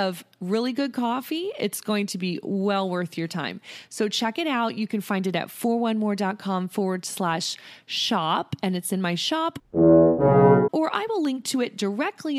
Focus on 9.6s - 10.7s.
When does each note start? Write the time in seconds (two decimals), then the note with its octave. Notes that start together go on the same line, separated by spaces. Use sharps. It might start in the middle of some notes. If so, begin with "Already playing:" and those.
9.75 E2
10.18 B1 C#3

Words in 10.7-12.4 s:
or I will link to it directly